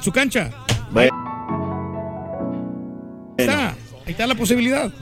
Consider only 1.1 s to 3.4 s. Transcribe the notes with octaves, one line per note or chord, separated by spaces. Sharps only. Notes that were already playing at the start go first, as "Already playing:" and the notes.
Already playing: B2 B3 E4 A5 B5 C#6 E6
A5 C#6
F#2 C#3 A3 E4 A5 C#6
C#6
F#5 B5
E5 A5
F#5
E5
C#5 F#5
B2 F#3 A3 C#4 E4